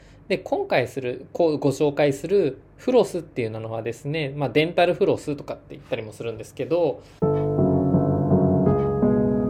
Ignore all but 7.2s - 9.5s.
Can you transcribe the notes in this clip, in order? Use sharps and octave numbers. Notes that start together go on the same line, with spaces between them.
G1 A4
F#2 C#3 F#3
G1
F#2 C#3 F#3
C#2 G#4
B2 G#3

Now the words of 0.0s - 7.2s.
で、今回する、こうご紹介するフロスっていうのはですね、まあデンタルフロスとかって言ったりもするんですけど、